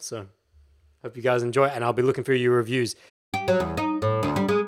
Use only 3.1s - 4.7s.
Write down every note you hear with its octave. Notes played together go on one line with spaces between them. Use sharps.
G4
F#3
E2
D#4
A2
D2
G3
G#3